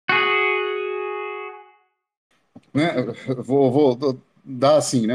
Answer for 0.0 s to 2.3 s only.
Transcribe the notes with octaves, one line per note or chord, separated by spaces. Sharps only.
F#4 G#4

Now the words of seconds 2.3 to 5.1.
né? Vou, vou dar assim, né?